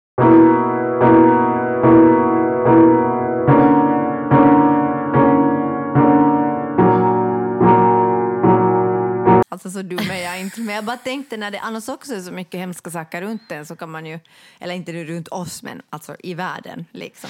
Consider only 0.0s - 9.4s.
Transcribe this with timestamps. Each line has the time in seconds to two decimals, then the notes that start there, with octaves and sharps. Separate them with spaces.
0.18 B2 A#3 E4
1.01 B2 A#3 E4
1.83 B2 A#3 E4
2.65 B2 A#3 E4
3.47 D3 A#3 C#4
4.31 D3 A#3 C#4
5.14 D3 A#3 C#4
5.95 D3 A#3 C#4
6.78 A#2 F#3 A#3
7.60 A#2 F#3 A#3
8.43 A#2 F#3 A#3
9.26 A#2 F#3 A#3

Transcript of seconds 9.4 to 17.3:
Alltså så dum är jag inte. Men jag bara tänkte när det annars också är så mycket hemska saker runt en så kan man ju, eller inte runt oss men alltså i världen liksom.